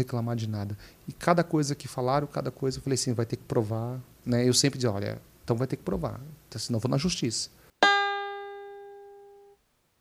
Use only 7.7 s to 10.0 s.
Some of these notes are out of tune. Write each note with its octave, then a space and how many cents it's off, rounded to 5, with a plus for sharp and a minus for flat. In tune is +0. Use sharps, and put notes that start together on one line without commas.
G4 +45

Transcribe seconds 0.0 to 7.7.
reclamar de nada. E cada coisa que falaram, cada coisa, eu falei assim, vai ter que provar. Né? Eu sempre dizia, olha, então vai ter que provar, então, senão eu vou na justiça.